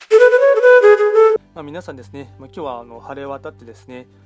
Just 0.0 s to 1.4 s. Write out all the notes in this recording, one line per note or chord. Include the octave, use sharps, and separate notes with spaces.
A4
B4
B4
C#5
A4
B4
G#4
G#4
A4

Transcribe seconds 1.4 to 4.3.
ま皆さんですね、ま今日はあの晴れ渡ってですね